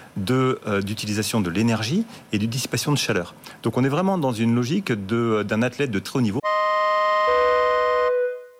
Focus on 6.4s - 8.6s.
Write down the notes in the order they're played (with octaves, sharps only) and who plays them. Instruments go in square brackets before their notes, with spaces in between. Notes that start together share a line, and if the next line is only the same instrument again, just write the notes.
[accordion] D#5 C6
[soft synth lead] B4